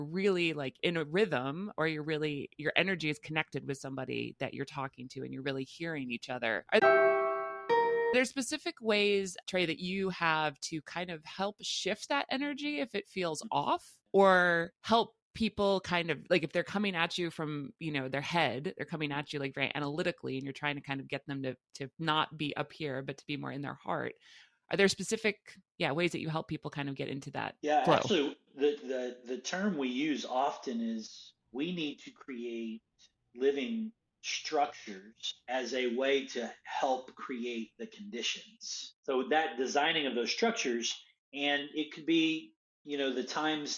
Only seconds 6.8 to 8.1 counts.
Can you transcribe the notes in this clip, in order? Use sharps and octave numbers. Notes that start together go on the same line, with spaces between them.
G4 E5 C#6
A#4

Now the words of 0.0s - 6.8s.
really like in a rhythm or you're really your energy is connected with somebody that you're talking to and you're really hearing each other. Are